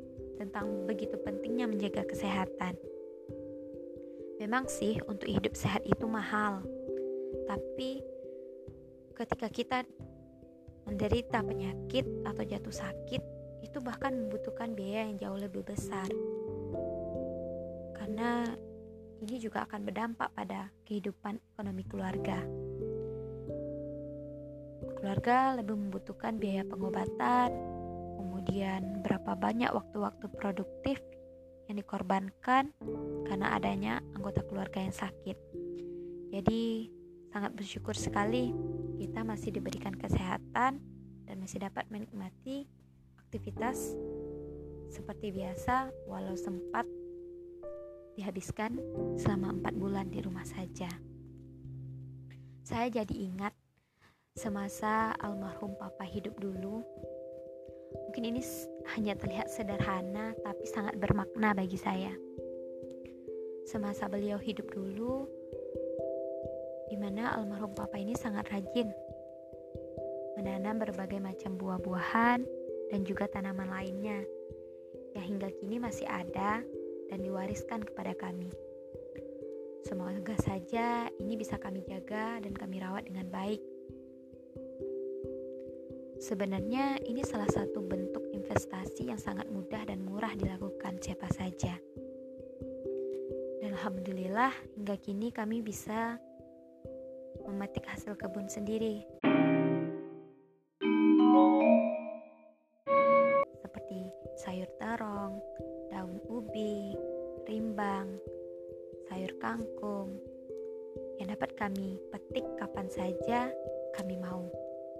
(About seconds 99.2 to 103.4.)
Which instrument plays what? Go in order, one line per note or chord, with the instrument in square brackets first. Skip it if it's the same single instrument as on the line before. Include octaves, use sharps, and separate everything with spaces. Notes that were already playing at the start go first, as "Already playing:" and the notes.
[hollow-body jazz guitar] C3 E3 C#4 D#4 G4
[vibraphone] A3 B3 D#4 G4
D#4 F#5 B5 C6
C#5 G#5 A#5
A#3 D#5 E5
[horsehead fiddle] C#5